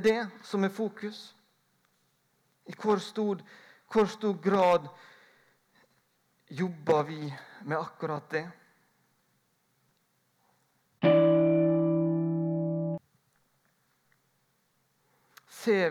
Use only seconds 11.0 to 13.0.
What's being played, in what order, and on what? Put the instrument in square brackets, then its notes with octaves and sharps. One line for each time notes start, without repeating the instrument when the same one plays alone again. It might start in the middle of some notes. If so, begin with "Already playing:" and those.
[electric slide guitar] E3 D4 E4 D5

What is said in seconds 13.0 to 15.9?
Ser